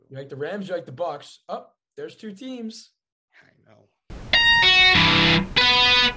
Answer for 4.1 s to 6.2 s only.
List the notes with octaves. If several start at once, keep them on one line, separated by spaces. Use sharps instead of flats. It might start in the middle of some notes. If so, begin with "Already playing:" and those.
A#5
F#4
G2 E3
B4 F#5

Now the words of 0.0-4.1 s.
You like the Rams, you like the Bucks. Up, oh, there's two teams. I know.